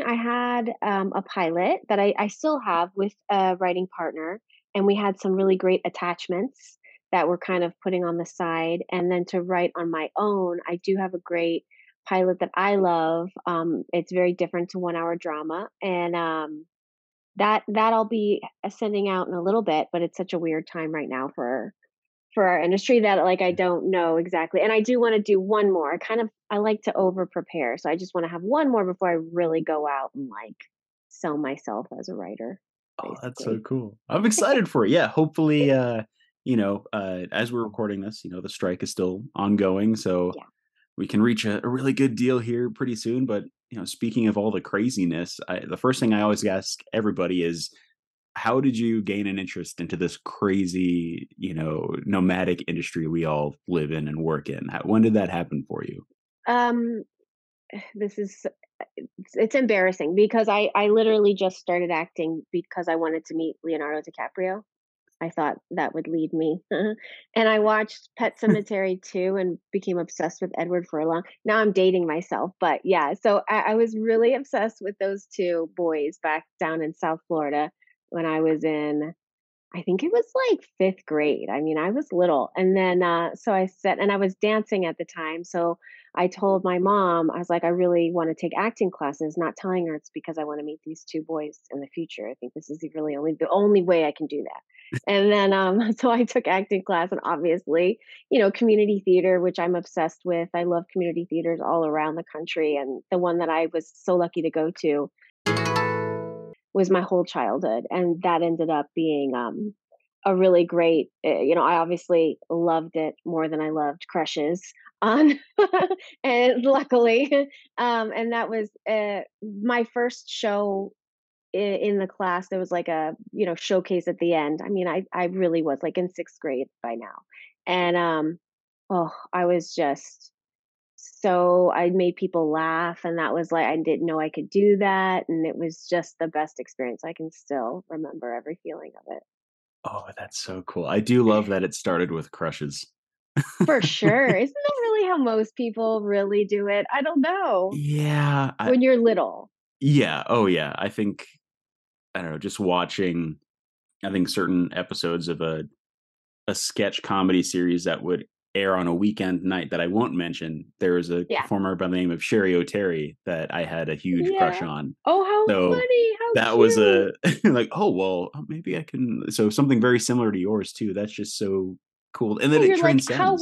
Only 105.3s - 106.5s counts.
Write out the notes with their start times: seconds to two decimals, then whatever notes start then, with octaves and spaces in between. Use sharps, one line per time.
105.46 A2 E3 G#4
105.57 F#4
105.65 B4
105.76 A4